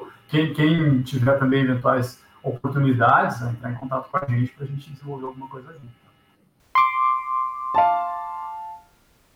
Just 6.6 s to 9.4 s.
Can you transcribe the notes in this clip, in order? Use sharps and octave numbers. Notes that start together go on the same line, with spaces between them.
C6 D6
F5 A5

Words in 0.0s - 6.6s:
Quem, quem tiver também eventuais oportunidades, né, entrar em contato com a gente para a gente desenvolver alguma coisa junto.